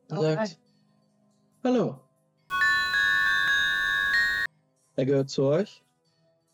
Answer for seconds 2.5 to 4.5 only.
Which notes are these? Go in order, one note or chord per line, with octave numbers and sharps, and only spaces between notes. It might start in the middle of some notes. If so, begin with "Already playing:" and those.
Already playing: C#6 F#6
A6
G#6
G6
G#6
A#6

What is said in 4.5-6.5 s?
Er gehört zu euch.